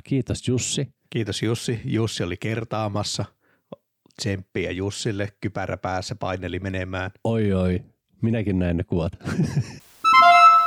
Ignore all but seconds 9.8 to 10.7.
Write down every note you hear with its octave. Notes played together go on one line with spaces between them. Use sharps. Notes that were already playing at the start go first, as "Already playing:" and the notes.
E6
C6
F5
E6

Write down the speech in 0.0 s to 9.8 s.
Kiitos Jussi. Kiitos Jussi. Jussi oli kertaamassa. Tsemppiä Jussille, kypärä päässä paineli menemään. Oi oi, minäkin näin ne kuvat.